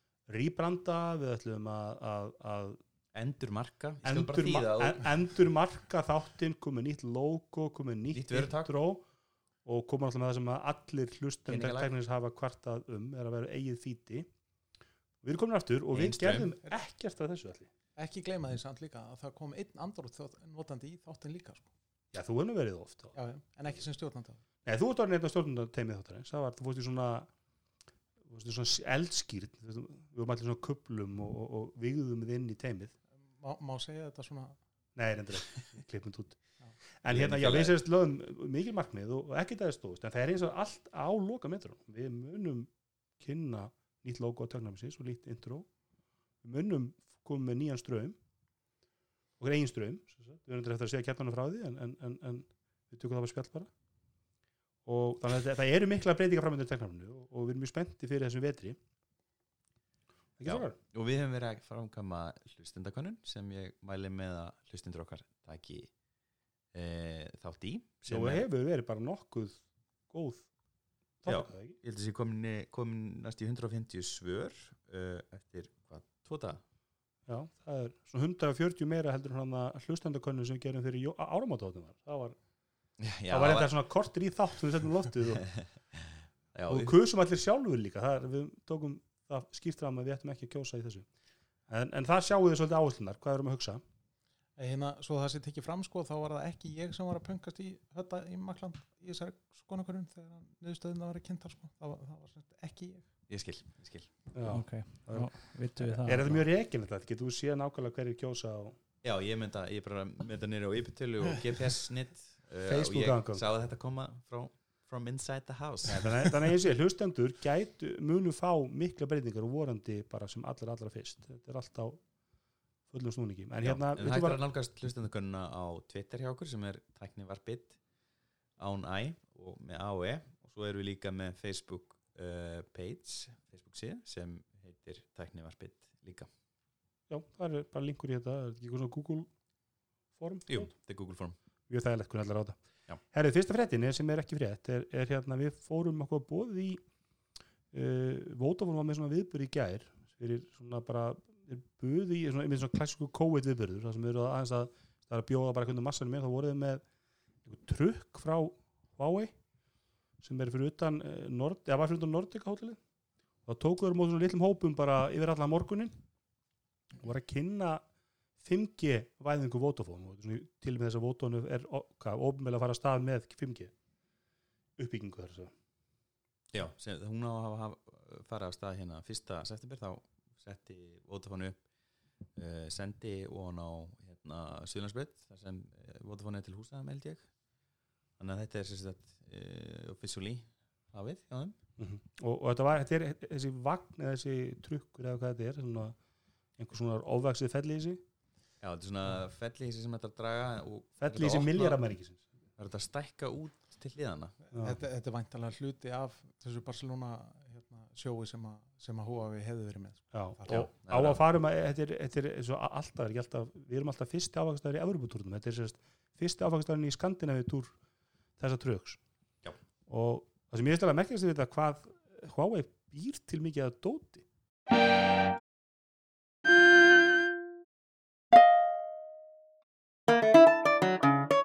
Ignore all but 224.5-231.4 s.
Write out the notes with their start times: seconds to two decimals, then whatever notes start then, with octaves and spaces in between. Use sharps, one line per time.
224.71 F#2 A#3 D5 G5
226.46 F4 G6
228.33 D#5 F5
230.08 A#3
230.22 A3
230.34 E4
230.47 A5
230.65 D5
230.82 F#3
231.03 C#3
231.31 C#5